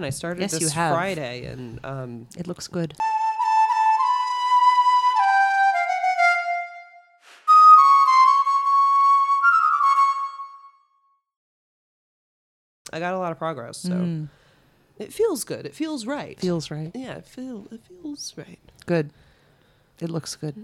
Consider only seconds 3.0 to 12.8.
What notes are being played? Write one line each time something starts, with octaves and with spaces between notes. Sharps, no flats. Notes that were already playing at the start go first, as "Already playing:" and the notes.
Already playing: A5
B5
A5
B5
A5
C6
B5
A5
G5
F5
F#5
F#5
F5
D#6
C#6
C6
C#6
C#6
C#6
F6
E6
D#6
D6
C#6
C#6